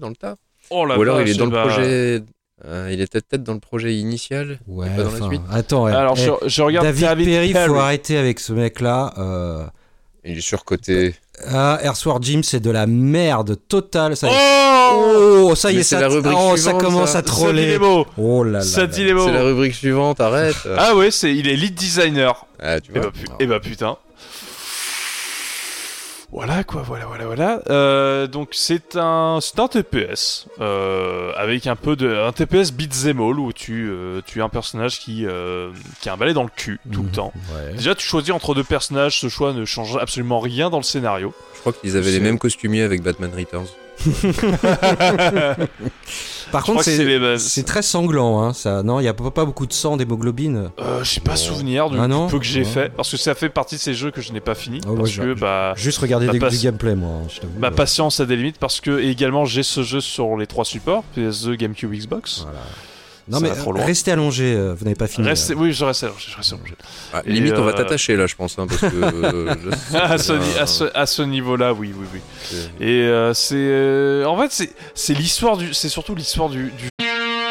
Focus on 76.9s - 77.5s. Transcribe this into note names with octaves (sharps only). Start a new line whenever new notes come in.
A#3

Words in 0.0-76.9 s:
dans le tas. oh la Ou alors il est dans le bah, projet. Euh, il était peut-être dans le projet initial. Ouais, pas dans la enfin, suite. attends, ouais. Alors Eh, je, je regarde David, David, Perry, faut arrêter avec ce mec-là. Euh... Il est surcoté. Ah, Earthworm Jim, c'est de la merde totale. Ça y est. Oh, Oh, ça y est, c'est ça, la rubrique oh, ça suivante, commence ça. à ça dit troller. les mots, Oh là là. ça là dit les mots. C'est la rubrique suivante, arrête. Ah ouais, c'est il est lead designer. Ah, tu Et vois. bah, pu- eh bah, putain. Voilà quoi, voilà, voilà, voilà. Euh, donc c'est un, c'est un TPS euh, avec un peu de, un TPS beat'em all où tu, euh, tu es un personnage qui, euh, qui a un balai dans le cul tout le Mhm. temps. Ouais. Déjà, tu choisis entre deux personnages. Ce choix ne change absolument rien dans le scénario. Je crois qu'ils avaient les mêmes costumiers avec Batman Returns. Par contre, c'est très sanglant, hein, ça. Non, il y a pas beaucoup de sang, d'hémoglobine. Euh, j'ai pas souvenir du, Ah du peu que j'ai Ouais. fait parce que ça fait partie de ces jeux que je n'ai pas fini Oh, parce que bah Juste regarder des- du gameplay, moi, hein, je ma Ouais. patience a des limites parce que et également j'ai ce jeu sur les trois supports PS2, GameCube, Xbox. Voilà. Non, Ça mais va trop loin. restez allongé, euh, vous n'avez pas fini. Restez- là. oui, je reste allongé, je reste allongé. Ah, limite, on va euh, t'attacher là, je pense, hein, parce que. euh, je sais à, ce, ni- à ce, à ce niveau-là, oui, oui, oui. c'est- Et euh, c'est, euh, en fait, c'est, l'histoire du, c'est surtout l'histoire du, du